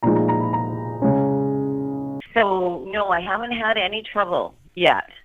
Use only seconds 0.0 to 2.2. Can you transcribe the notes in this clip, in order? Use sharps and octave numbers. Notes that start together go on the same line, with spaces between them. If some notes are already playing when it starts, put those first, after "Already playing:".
A#2 F3 G#3 D#4 A#5
A#5
A#5
B5
A#5
C#3 G#3 C#4